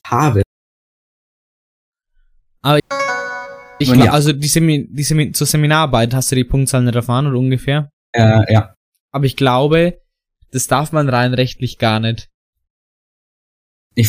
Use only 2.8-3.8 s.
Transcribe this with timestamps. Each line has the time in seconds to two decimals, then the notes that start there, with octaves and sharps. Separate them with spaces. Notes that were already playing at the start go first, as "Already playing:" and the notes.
2.91 C#4
3.00 C#5
3.08 B3